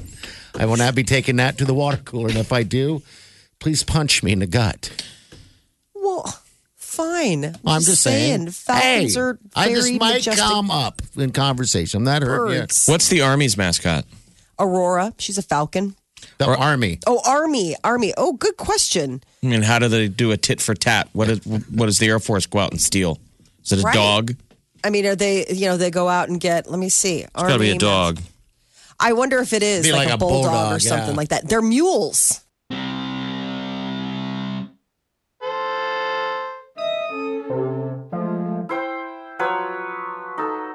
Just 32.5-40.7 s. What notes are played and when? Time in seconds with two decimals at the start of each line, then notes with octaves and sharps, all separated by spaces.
32.71 G3 C4
35.43 A4 C5
36.78 D#5 E5 D#6
37.13 C#4 A4
37.49 C3
38.12 F3 G#3 A3
38.69 E4 C5 G5
39.39 F3 F#3 B4 C#5
40.38 D#4 A4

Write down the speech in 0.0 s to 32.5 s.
I will not be taking that to the water cooler, and if I do, please punch me in the gut. well. Fine. I'm, I'm just saying. falcons hey, are I very just might majestic come up in conversation. I'm not hurt yet. What's the Army's mascot? Aurora, she's a falcon. The army. Oh, army, army. Oh, good question. I mean, how do they do a tit for tat? What, is, what does the Air Force go out and steal? Is it a Right. dog? I mean, are they? You know, they go out and get. Let me see. It's got to be a dog. I wonder if it is like, like a a bulldog, or something yeah. like that. They're mules.